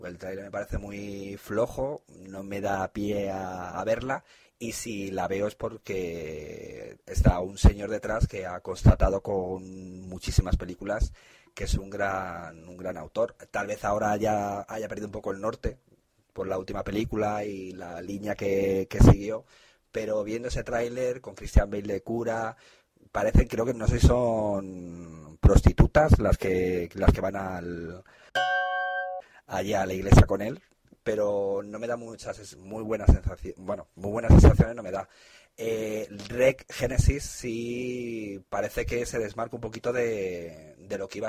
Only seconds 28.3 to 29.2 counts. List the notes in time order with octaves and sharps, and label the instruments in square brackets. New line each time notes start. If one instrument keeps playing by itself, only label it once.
[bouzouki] C#5 F#5 [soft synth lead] G6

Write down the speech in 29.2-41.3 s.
allá a la iglesia con él, pero no me da muchas, muy buenas sensaciones, bueno, muy buenas sensaciones no me da. Eh, Rec Genesis sí parece que se desmarca un poquito de, de, lo que iba